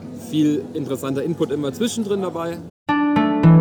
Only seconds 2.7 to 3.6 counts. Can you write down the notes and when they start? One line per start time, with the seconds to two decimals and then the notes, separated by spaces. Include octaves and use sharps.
2.89 D4
3.16 A3
3.43 E3